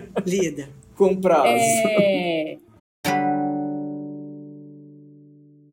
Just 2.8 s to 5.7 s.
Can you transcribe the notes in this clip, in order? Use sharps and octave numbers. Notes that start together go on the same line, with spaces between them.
D3 F#3 G3 B4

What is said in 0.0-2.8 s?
Lida. com prazo. É,